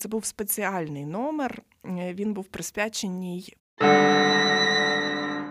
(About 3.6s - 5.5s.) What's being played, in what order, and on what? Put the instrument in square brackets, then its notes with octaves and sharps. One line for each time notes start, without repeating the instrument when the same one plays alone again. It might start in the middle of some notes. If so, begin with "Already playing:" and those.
[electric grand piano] G#1 D3 G3 [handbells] A4 F#5 [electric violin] A#6 B6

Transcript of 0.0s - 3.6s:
це був спеціальний номер. Е, він був присвячений